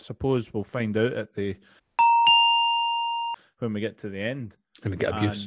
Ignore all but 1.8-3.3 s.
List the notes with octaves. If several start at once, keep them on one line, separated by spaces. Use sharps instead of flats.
A#5
F7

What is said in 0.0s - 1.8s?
suppose we'll find out at the